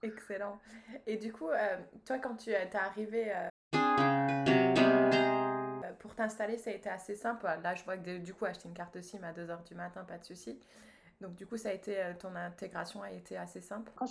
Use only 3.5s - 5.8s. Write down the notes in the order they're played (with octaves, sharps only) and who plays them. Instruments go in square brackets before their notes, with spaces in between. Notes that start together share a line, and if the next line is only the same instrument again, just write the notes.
[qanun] C4 D4 G#4
C#3 G5
B4
C3 F#3
C3 G3 G#3 B3
G#4 C5 A#5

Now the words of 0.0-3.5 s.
Excellent. Et du coup, euh, toi, quand tu es arrivé